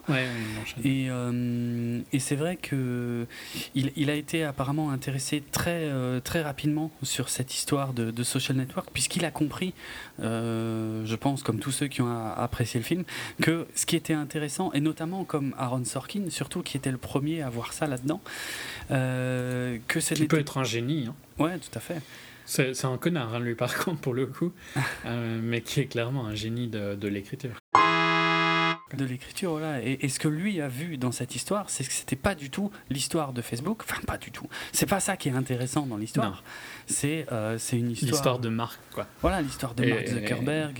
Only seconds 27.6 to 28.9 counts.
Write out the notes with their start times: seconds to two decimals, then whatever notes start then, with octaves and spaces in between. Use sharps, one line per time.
27.75 E3 G#4 C6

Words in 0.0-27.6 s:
Ouais, il enchaîne. Et, et c'est vrai que il, il, a été apparemment intéressé très, très rapidement sur cette histoire de, de Social Network, puisqu'il a compris, euh, je pense, comme tous ceux qui ont apprécié le film, que ce qui était intéressant, et notamment comme Aaron Sorkin, surtout qui était le premier à voir ça là-dedans, que c'est. Qui peut être un génie. Hein. Ouais, tout à fait. C'est un connard, hein, lui, par contre, pour le coup, euh, mais qui est clairement un génie de, l'écriture.